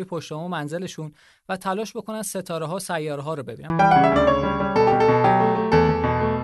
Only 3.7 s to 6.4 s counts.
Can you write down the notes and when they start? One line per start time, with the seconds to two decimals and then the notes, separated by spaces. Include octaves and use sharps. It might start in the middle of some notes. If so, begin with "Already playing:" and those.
Already playing: E3
3.79 G3 G5
3.91 C#3 F#5
4.04 E5
4.11 D2 D5
4.27 C#3 C#5
4.43 G3
4.60 G3
4.75 B2 A4
4.87 B2 G4
5.00 A4
5.08 B2
5.24 F#3 G4
5.40 A3
5.55 A3
5.72 E2 A4
5.88 E2
6.03 B2
6.20 A3